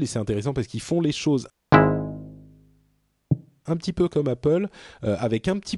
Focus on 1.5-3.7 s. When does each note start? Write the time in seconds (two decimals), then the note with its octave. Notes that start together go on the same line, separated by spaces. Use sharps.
1.72 G#1 G#2 G#3 E4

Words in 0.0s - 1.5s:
Et c'est intéressant parce qu'ils font les choses